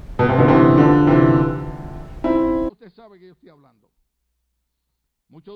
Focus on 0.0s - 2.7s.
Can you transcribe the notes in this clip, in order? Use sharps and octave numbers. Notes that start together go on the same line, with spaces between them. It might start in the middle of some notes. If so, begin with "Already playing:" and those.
B2
C3
B2 D3
C3 E3
D3 F3
C3 E3
C4 E4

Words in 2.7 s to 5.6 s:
usted sabe que yo estoy hablando. Muchos